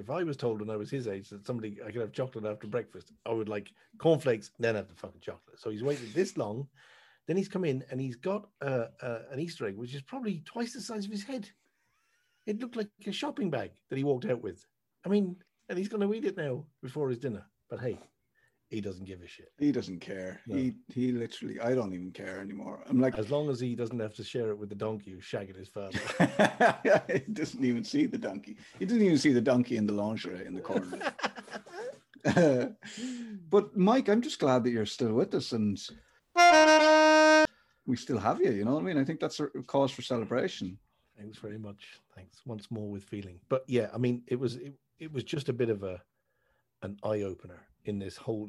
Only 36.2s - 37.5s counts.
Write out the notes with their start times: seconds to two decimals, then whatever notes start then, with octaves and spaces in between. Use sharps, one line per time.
36.37 F4
36.52 D#4
36.66 D#4
36.79 D#4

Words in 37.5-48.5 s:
we still have you. You know what I mean? I think that's a cause for celebration. Thanks very much. Thanks once more with feeling. But yeah, I mean, it was it, it was just a bit of a an eye opener in this whole.